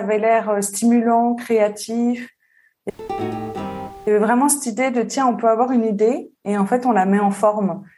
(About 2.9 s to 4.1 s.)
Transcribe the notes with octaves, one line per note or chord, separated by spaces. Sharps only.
A4
G4
A2 A3 D#4 F#4
G4
F#2 D#3 G3 C4 D#4 G4